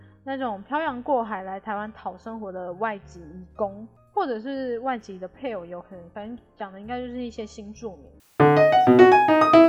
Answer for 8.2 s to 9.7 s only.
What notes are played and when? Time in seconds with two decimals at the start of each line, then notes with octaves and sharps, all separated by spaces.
8.40 D3
8.57 D#5
8.72 F#5
8.87 B2
8.99 F#4
9.12 G#5
9.28 D#4
9.41 D#6
9.53 E4